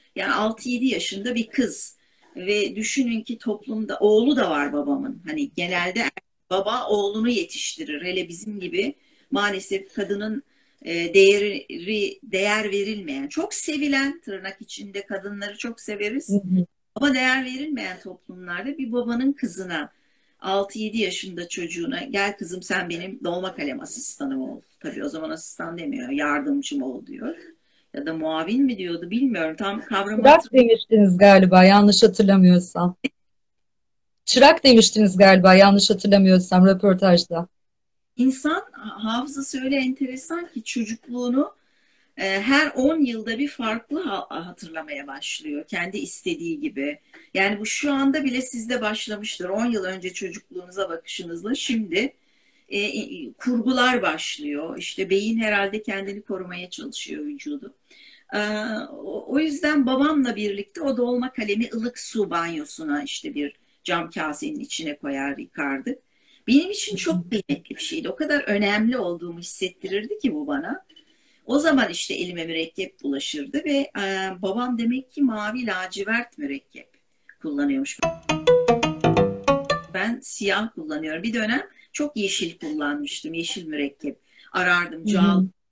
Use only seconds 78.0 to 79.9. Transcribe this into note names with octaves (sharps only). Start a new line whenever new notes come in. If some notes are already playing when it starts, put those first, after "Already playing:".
E4
D#4
B4
A#3
D#4
A1
G2
C#4
D5